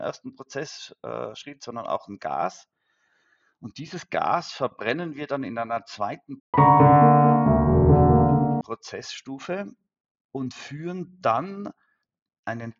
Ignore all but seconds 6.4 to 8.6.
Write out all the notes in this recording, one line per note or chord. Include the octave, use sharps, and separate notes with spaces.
B5
D3 A#5 C#6
D3
A#3
A#3
D2
E1
D3
A#3
D3